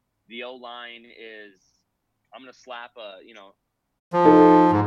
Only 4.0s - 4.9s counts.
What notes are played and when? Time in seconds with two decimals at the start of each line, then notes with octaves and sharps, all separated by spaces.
4.13 F3
4.25 D#4 A4
4.71 G#2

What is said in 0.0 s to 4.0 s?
the O line is. I'm gonna slap a you know, a,